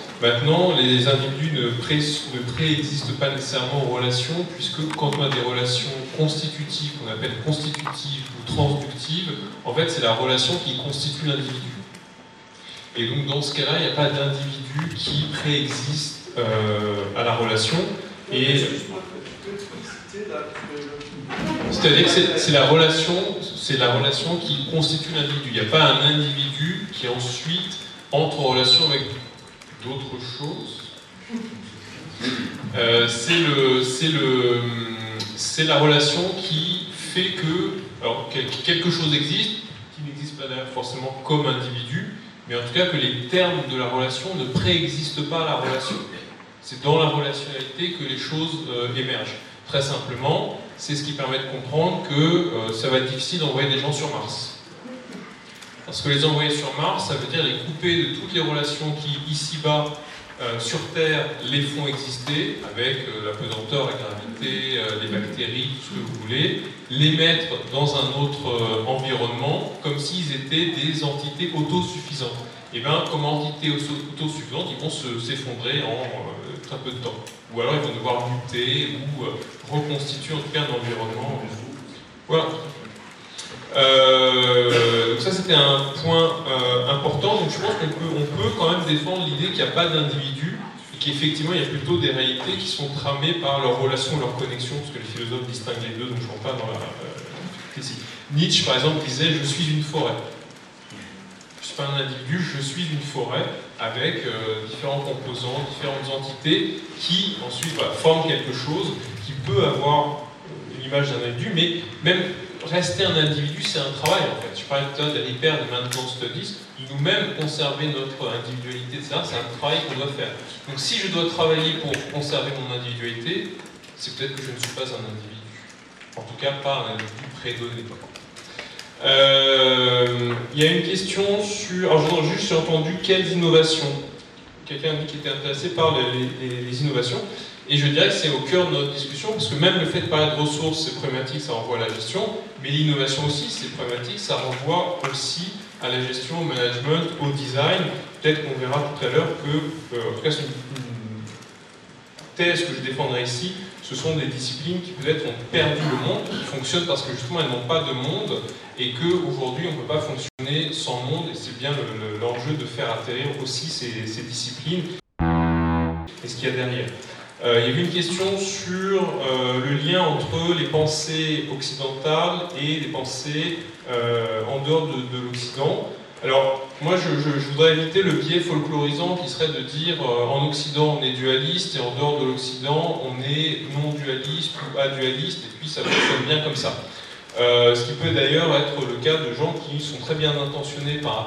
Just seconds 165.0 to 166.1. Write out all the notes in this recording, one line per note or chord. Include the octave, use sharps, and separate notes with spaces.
E2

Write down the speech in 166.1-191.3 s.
et ce qu'il y a derrière. Euh, il y avait une question sur euh, le lien entre les pensées occidentales et les pensées euh, en dehors de, de l'Occident. Alors, moi, je, voudrais éviter le biais folklorisant qui serait de dire en Occident on est dualiste et en dehors de l'Occident on est non dualiste ou adualiste et puis ça fonctionne bien comme ça. Ce qui peut d'ailleurs être le cas de gens qui sont très bien intentionnés par